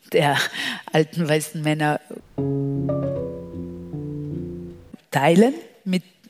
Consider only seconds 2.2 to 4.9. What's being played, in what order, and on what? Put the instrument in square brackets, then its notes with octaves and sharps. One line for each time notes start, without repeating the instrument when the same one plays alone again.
[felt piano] C#3 G#4
F2
D5
C#5
F2 B4
F2
D3
F2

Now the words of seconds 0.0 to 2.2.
der alten weißen Männer